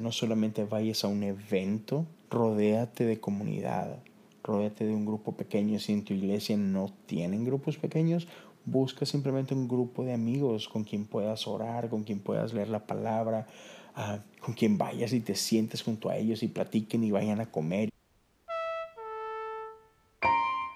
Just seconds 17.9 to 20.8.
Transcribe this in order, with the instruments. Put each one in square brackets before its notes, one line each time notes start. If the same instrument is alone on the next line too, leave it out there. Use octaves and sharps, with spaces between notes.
[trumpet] E5
A4
[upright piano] A#5 D7 [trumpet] C6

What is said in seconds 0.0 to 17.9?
No solamente vayas a un evento, rodéate de comunidad. Rodéate de un grupo pequeño. Si en tu iglesia no tienen grupos pequeños, busca simplemente un grupo de amigos con quien puedas orar, con quien puedas leer la palabra, ah, con quien vayas y te sientes junto a ellos y platiquen y vayan a comer